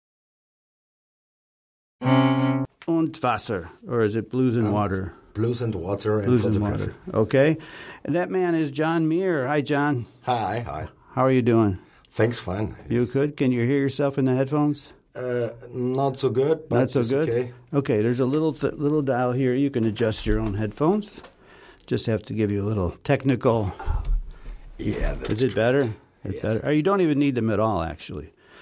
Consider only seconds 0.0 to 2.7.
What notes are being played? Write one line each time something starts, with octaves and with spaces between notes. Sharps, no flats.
C3 C#4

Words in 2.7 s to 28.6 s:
und Wasser, or is it Blues and Water? Blues and water and Blues and photography. Water. Okay. And that man is Jon Meer. Hi, Jon. Hi, hi. How are you doing? Thanks, fine. You good? Can you hear yourself in the headphones? Uh, not so good, but Not so it's good. okay. Okay, there's a little th- little dial here. You can adjust your own headphones. Just have to give you a little technical. Yeah, that's Is it great. better? It's Yes. better. Or you don't even need them at all, actually.